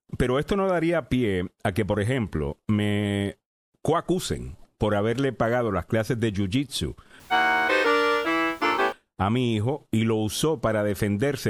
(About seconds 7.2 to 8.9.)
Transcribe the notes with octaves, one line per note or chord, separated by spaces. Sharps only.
D#2 A#3 E4 F#5
D#4 F#4 G4 A4 B4 C5
D4 A#4
E3 E4
D#2 A#2 D4 F4 A4
A3 B3 C#4 E4 G4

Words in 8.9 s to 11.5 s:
a mi hijo y lo usó para defenderse